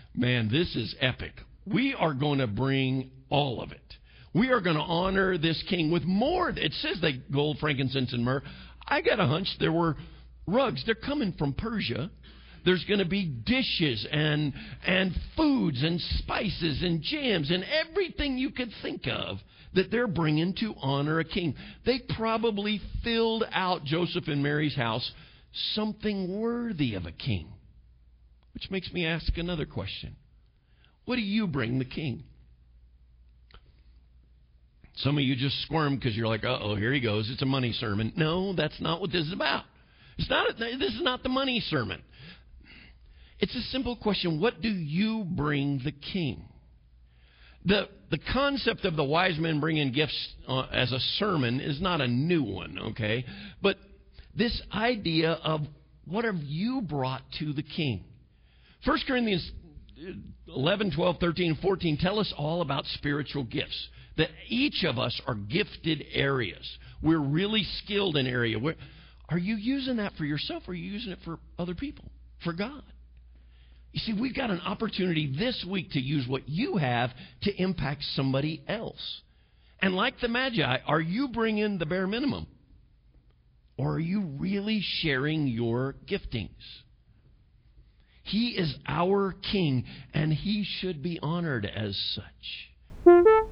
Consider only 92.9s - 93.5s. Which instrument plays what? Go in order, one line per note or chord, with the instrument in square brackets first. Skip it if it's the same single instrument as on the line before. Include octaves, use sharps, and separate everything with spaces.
[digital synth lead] F4
A4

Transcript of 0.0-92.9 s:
man, this is epic. We are going to bring all of it. We are going to honor this king with more. It says they gold, frankincense, and myrrh. I got a hunch there were rugs. They're coming from Persia. There's going to be dishes and and foods and spices and jams and everything you could think of that they're bringing to honor a king. They probably filled out Joseph and Mary's house something worthy of a king. Which makes me ask another question. What do you bring the king? Some of you just squirm because you're like, oh, here he goes. It's a money sermon. No, that's not what this is about. It's not, this is not the money sermon. It's a simple question What do you bring the king? The, the concept of the wise men bringing gifts uh, as a sermon is not a new one, okay? But this idea of what have you brought to the king? 1 Corinthians 11, 12, 13, 14 tell us all about spiritual gifts that each of us are gifted areas. We're really skilled in area. We're, are you using that for yourself or are you using it for other people? For God? You see, we've got an opportunity this week to use what you have to impact somebody else. And like the Magi, are you bringing the bare minimum? Or are you really sharing your giftings? He is our King, and he should be honored as such.